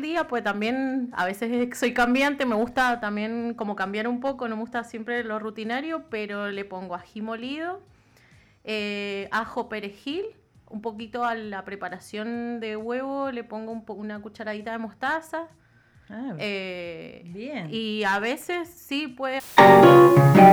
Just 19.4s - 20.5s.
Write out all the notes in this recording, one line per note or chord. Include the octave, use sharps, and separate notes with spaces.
F#2 C#3 A#3 G4 D5 A#5
C#3 F4 B4 C#5
C#3
F#3 G3 D#4 D#5 G5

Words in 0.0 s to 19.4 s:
día, pues también, a veces soy cambiante, me gusta también como cambiar un poco, no me gusta siempre lo rutinario, pero le pongo ají molido, eh, ajo perejil, un poquito a la preparación de huevo, le pongo un po- una cucharadita de mostaza, Ah, Eh, bien. Y a veces sí puede